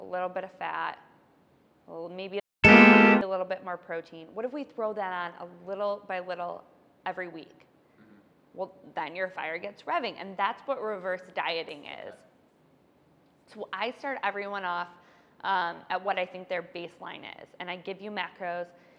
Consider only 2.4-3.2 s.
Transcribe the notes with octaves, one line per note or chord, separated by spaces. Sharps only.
G#3 A#3 B3 F4 G4 A4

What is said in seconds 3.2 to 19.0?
a little bit more protein. What if we throw that on a little by little every week? Well, then your fire gets revving, and that's what reverse dieting is. So I start everyone off um, at what I think their baseline is, and I give you macros,